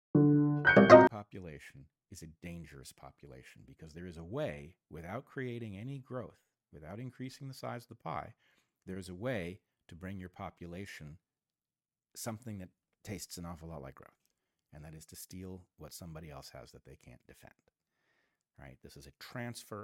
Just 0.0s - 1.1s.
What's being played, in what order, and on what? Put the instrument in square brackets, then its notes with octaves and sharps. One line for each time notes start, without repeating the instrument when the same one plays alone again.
[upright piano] D3
F#6 G6 C#7
[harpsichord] C2
[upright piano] C4 F#4 A#5 [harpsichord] F4 C5 D#5